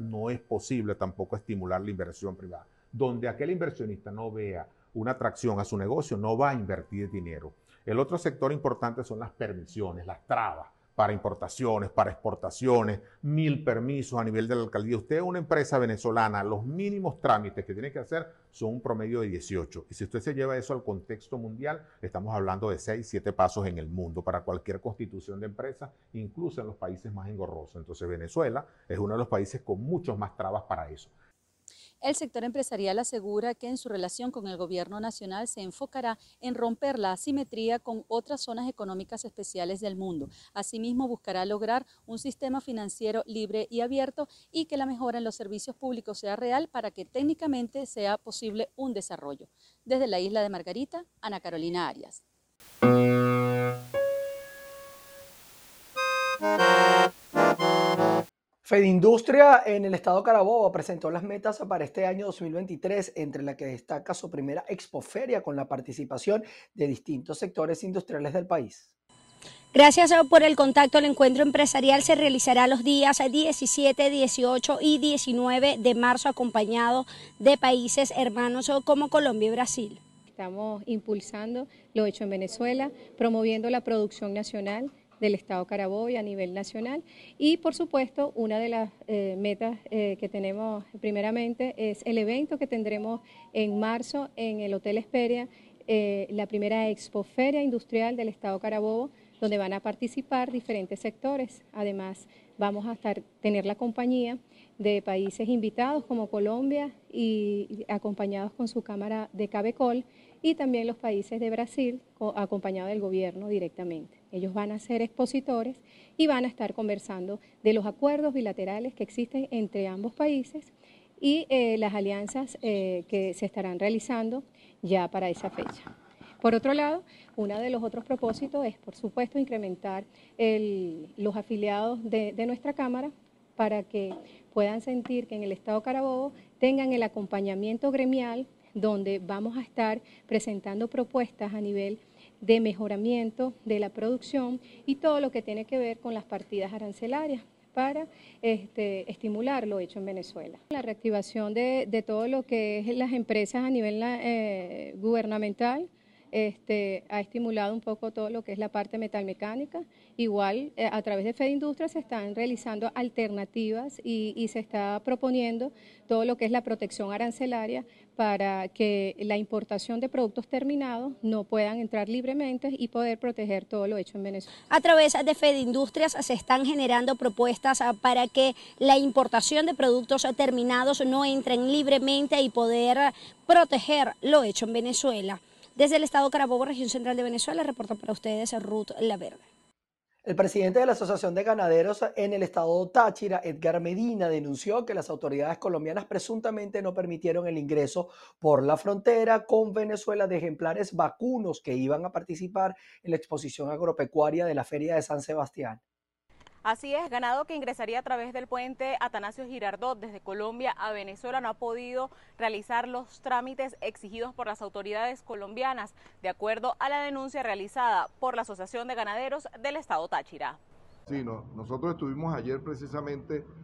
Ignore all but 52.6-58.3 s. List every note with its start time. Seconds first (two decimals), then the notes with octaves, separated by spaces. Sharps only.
52.83 B2
53.94 C#5
55.97 C5 D#6
56.41 G#3 D#4
56.58 F3 F#3 F#4 A#4 C5 G6
57.35 E3 G#3 A#3 D4 F4
57.59 E3 F#3 C6
57.96 A2 E3 F#3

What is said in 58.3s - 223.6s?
Fedindustria en el estado Carabobo presentó las metas para este año 2023, entre las que destaca su primera expoferia con la participación de distintos sectores industriales del país. Gracias por el contacto, el encuentro empresarial se realizará los días 17, 18 y 19 de marzo acompañado de países hermanos como Colombia y Brasil. Estamos impulsando lo hecho en Venezuela, promoviendo la producción nacional, del Estado Carabobo y a nivel nacional. Y por supuesto, una de las eh, metas eh, que tenemos primeramente es el evento que tendremos en marzo en el Hotel Esperia, eh, la primera expoferia industrial del Estado Carabobo, donde van a participar diferentes sectores. Además, vamos a estar, tener la compañía de países invitados como Colombia y acompañados con su Cámara de Cabecol y también los países de Brasil acompañados del gobierno directamente. Ellos van a ser expositores y van a estar conversando de los acuerdos bilaterales que existen entre ambos países y eh, las alianzas eh, que se estarán realizando ya para esa fecha. Por otro lado, uno de los otros propósitos es, por supuesto, incrementar los afiliados de, de nuestra Cámara para que puedan sentir que en el Estado Carabobo tengan el acompañamiento gremial donde vamos a estar presentando propuestas a nivel de mejoramiento de la producción y todo lo que tiene que ver con las partidas arancelarias para este, estimular lo hecho en Venezuela. La reactivación de, todo lo que es las empresas a nivel eh, gubernamental, este, ha estimulado un poco todo lo que es la parte metalmecánica. Igual, eh, a través de Fed Industria se están realizando alternativas y, se está proponiendo todo lo que es la protección arancelaria para que la importación de productos terminados no puedan entrar libremente y poder proteger todo lo hecho en Venezuela. A través de Fed Industrias se están generando propuestas ah, para que la importación de productos terminados no entren libremente y poder proteger lo hecho en Venezuela. Desde el estado Carabobo, región central de Venezuela, reporta para ustedes Ruth Laverde. El presidente de la Asociación de Ganaderos en el estado Táchira, Edgar Medina, denunció que las autoridades colombianas presuntamente no permitieron el ingreso por la frontera con Venezuela de ejemplares vacunos que iban a participar en la exposición agropecuaria de la Feria de San Sebastián. Así es, ganado que ingresaría a través del puente Atanasio Girardot desde Colombia a Venezuela no ha podido realizar los trámites exigidos por las autoridades colombianas, de acuerdo a la denuncia realizada por la Asociación de Ganaderos del Estado Táchira. Sí, no, nosotros estuvimos ayer precisamente